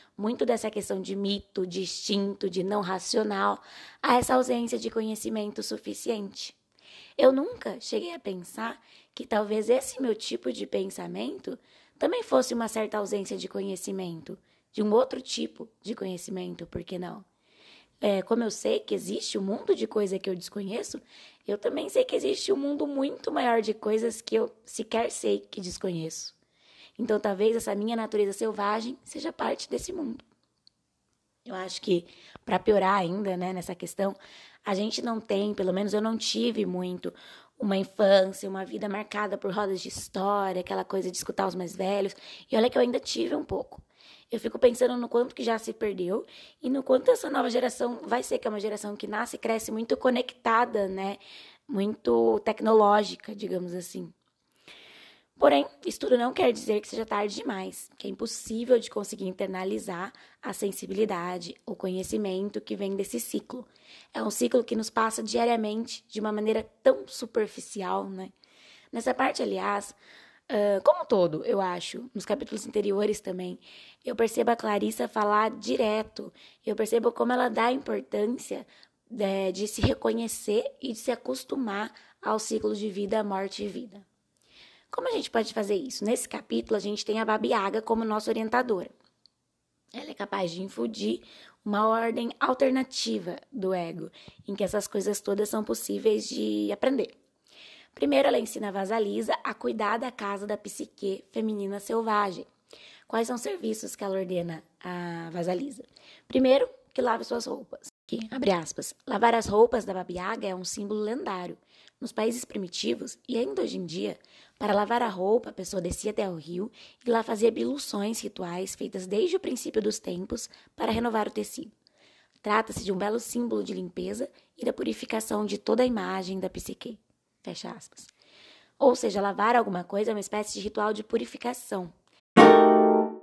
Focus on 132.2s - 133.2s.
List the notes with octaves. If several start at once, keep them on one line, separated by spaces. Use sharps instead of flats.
A3 D#4 F#4 G4 A4 A#4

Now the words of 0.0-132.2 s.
muito dessa questão de mito, de instinto, de não racional, a essa ausência de conhecimento suficiente. Eu nunca cheguei a pensar que talvez esse meu tipo de pensamento também fosse uma certa ausência de conhecimento, de um outro tipo de conhecimento, por que não? É, como eu sei que existe um mundo de coisa que eu desconheço, eu também sei que existe um mundo muito maior de coisas que eu sequer sei que desconheço. Então, talvez essa minha natureza selvagem seja parte desse mundo. Eu acho que, para piorar ainda né, nessa questão, a gente não tem, pelo menos eu não tive muito, uma infância, uma vida marcada por rodas de história, aquela coisa de escutar os mais velhos. E olha que eu ainda tive um pouco. Eu fico pensando no quanto que já se perdeu e no quanto essa nova geração vai ser, que é uma geração que nasce e cresce muito conectada, né? Muito tecnológica, digamos assim. Porém, isso tudo não quer dizer que seja tarde demais, que é impossível de conseguir internalizar a sensibilidade, o conhecimento que vem desse ciclo. É um ciclo que nos passa diariamente de uma maneira tão superficial, né? Nessa parte, aliás, uh, como todo, eu acho, nos capítulos anteriores também, eu percebo a Clarissa falar direto, eu percebo como ela dá importância de, né, de se reconhecer e de se acostumar ao ciclo de vida, morte e vida. Como a gente pode fazer isso? Nesse capítulo, a gente tem a Babiaga como nossa orientadora. Ela é capaz de infundir uma ordem alternativa do ego, em que essas coisas todas são possíveis de aprender. Primeiro, ela ensina a Vasalisa a cuidar da casa da psique feminina selvagem. Quais são os serviços que ela ordena a Vasalisa? Primeiro, que lave suas roupas. Que, abre aspas, lavar as roupas da babiaga é um símbolo lendário. Nos países primitivos, e ainda hoje em dia, para lavar a roupa, a pessoa descia até o rio e lá fazia biluções rituais feitas desde o princípio dos tempos para renovar o tecido. Trata-se de um belo símbolo de limpeza e da purificação de toda a imagem da psique. Fecha aspas. Ou seja, lavar alguma coisa é uma espécie de ritual de purificação.